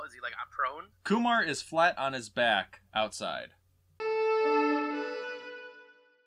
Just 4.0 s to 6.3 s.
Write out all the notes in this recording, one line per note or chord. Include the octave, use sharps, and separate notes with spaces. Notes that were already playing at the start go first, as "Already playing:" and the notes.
Already playing: A4
D4
B4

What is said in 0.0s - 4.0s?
Is he like I'm prone? Kumar is flat on his back outside.